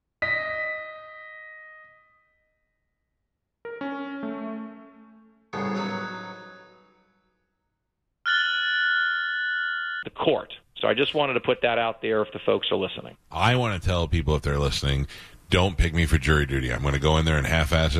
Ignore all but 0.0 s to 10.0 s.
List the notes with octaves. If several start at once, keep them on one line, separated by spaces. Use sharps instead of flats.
D#5 B6
A#4
C#4
A3
C2 A2 C#3 B3
F#3 D#4 F#4 B4
F6 F#6 A6 F#7 G7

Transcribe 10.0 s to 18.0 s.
the court. So I just wanted to put that out there if the folks are listening. I want to tell people if they're listening, don't pick me for jury duty. I'm going to go in there and half-ass it.